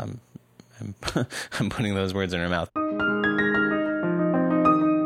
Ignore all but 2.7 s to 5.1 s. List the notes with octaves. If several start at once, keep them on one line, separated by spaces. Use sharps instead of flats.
D#4 D#6
G#3
F6
G#3
D#3 G#6
G#3 A#6
D#3 F6
D#4
D#4
F3
D#4
C4
D#4
D#3 D#6
D#4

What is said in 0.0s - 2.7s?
I'm, I'm, I'm putting those words in her mouth.